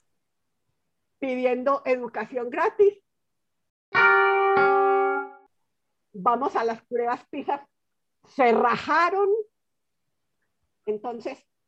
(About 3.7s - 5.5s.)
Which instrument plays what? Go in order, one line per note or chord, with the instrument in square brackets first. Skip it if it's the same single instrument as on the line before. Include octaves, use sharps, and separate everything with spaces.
[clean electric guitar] F#4 A#4 D5 [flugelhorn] G4
[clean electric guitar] C#4